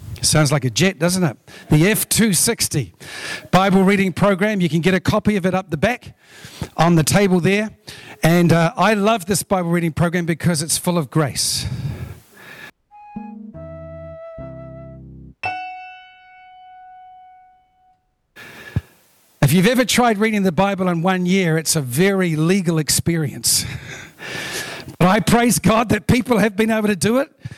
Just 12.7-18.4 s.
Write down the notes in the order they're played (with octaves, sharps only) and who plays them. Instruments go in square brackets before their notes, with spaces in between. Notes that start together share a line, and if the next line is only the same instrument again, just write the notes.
[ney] G#5
[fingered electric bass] G#3 A#3
[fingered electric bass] E2 D#3 [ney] E5
[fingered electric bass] C2 C3 E3
[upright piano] F#5 E7